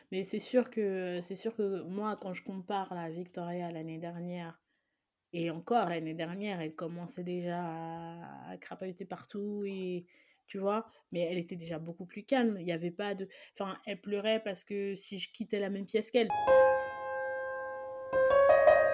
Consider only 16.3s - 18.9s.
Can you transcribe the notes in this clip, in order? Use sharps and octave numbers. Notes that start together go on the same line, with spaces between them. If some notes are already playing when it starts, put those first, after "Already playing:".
Already playing: G#5
C5
C5
C#5
D#5
D#5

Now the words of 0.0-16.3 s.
Mais c'est sûr que c'est sûr que moi, quand je compare la Victoria l'année dernière, et encore l'année dernière, elle commençait déjà à, à crapahuter partout et tu vois, mais elle était déjà beaucoup plus calme. Il n'y avait pas de. Enfin, elle pleurait parce que si je quittais la même pièce qu'elle.